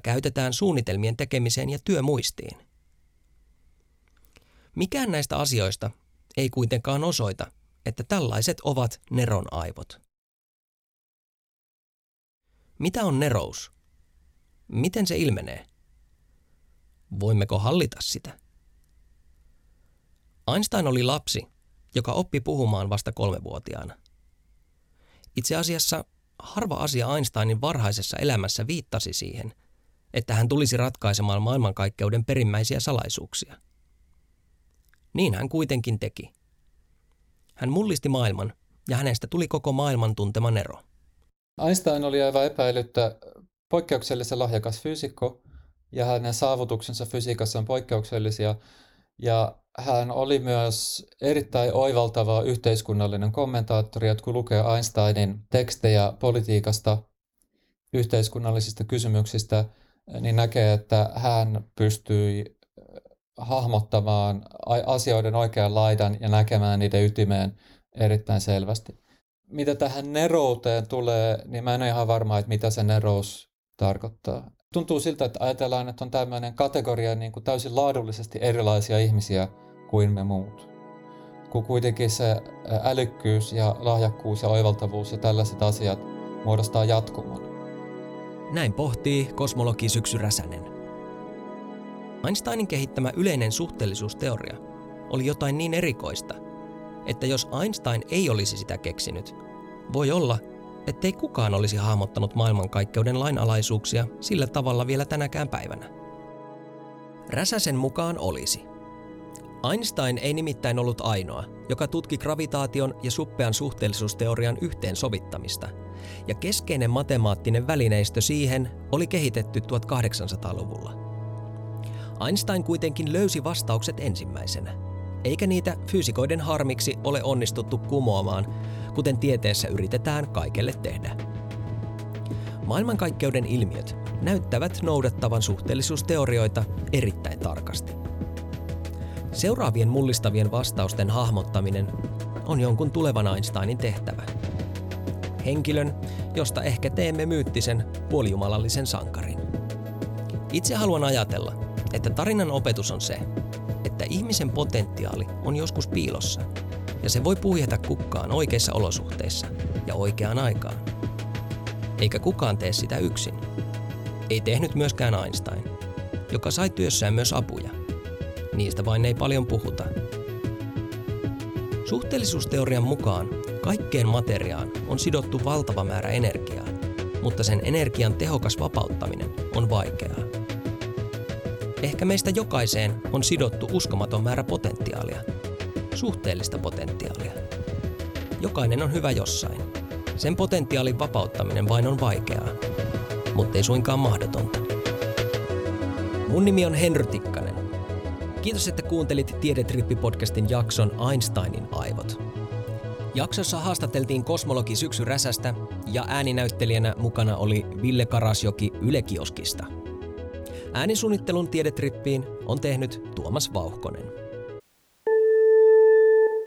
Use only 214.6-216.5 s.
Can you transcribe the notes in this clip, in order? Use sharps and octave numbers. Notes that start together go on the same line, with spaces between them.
A4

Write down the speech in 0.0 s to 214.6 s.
käytetään suunnitelmien tekemiseen ja työmuistiin. Mikään näistä asioista ei kuitenkaan osoita, että tällaiset ovat Neron aivot. Mitä on nerous? Miten se ilmenee? Voimmeko hallita sitä? Einstein oli lapsi, joka oppi puhumaan vasta kolmevuotiaana. Itse asiassa harva asia Einsteinin varhaisessa elämässä viittasi siihen, että hän tulisi ratkaisemaan maailmankaikkeuden perimmäisiä salaisuuksia. Niin hän kuitenkin teki. Hän mullisti maailman ja hänestä tuli koko maailman tuntema Nero. Einstein oli aivan epäilyttä poikkeuksellisen lahjakas fyysikko ja hänen saavutuksensa fysiikassa on poikkeuksellisia. Ja hän oli myös erittäin oivaltava yhteiskunnallinen kommentaattori, että kun lukee Einsteinin tekstejä politiikasta, yhteiskunnallisista kysymyksistä, niin näkee, että hän pystyi hahmottamaan asioiden oikean laidan ja näkemään niiden ytimeen erittäin selvästi. Mitä tähän nerouteen tulee, niin mä en ole ihan varma, että mitä se nerous tarkoittaa. Tuntuu siltä, että ajatellaan, että on tämmöinen kategoria niin kuin täysin laadullisesti erilaisia ihmisiä kuin me muut. Kun kuitenkin se älykkyys ja lahjakkuus ja oivaltavuus ja tällaiset asiat muodostaa jatkumon. Näin pohtii kosmologi Syksy Räsänen. Einsteinin kehittämä yleinen suhteellisuusteoria oli jotain niin erikoista, että jos Einstein ei olisi sitä keksinyt, voi olla, ettei kukaan olisi hahmottanut maailmankaikkeuden lainalaisuuksia sillä tavalla vielä tänäkään päivänä. Räsäsen mukaan olisi. Einstein ei nimittäin ollut ainoa, joka tutki gravitaation ja suppean suhteellisuusteorian yhteensovittamista, ja keskeinen matemaattinen välineistö siihen oli kehitetty 1800-luvulla– Einstein kuitenkin löysi vastaukset ensimmäisenä, eikä niitä fyysikoiden harmiksi ole onnistuttu kumoamaan, kuten tieteessä yritetään kaikelle tehdä. Maailmankaikkeuden ilmiöt näyttävät noudattavan suhteellisuusteorioita erittäin tarkasti. Seuraavien mullistavien vastausten hahmottaminen on jonkun tulevan Einsteinin tehtävä. Henkilön, josta ehkä teemme myyttisen puolijumalallisen sankarin. Itse haluan ajatella, että tarinan opetus on se, ihmisen potentiaali on joskus piilossa ja se voi puhjeta kukkaan oikeissa olosuhteissa ja oikeaan aikaan. Eikä kukaan tee sitä yksin. Ei tehnyt myöskään Einstein, joka sai työssään myös apuja. Niistä vain ei paljon puhuta. Suhteellisuusteorian mukaan kaikkeen materiaan on sidottu valtava määrä energiaa, mutta sen energian tehokas vapauttaminen on vaikeaa. Ehkä meistä jokaiseen on sidottu uskomaton määrä potentiaalia, suhteellista potentiaalia. Jokainen on hyvä jossain. Sen potentiaalin vapauttaminen vain on vaikeaa, mutta ei suinkaan mahdotonta. Mun nimi on Henry Tikkanen. Kiitos, että kuuntelit Tiedetrippi-podcastin jakson Einsteinin aivot. Jaksossa haastateltiin kosmologi Syksy Räsästä ja ääninäyttelijänä mukana oli Ville Karasjoki Ylekioskista– Äänisuunnittelun tiedetrippiin on tehnyt Tuomas Vauhkonen.